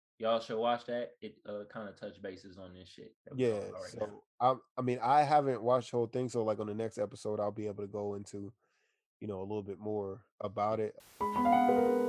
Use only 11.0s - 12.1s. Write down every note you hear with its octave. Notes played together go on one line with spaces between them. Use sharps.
G#3 B5
B3 B5
F5
B3 F#5
G#3 B4
A#4
G#3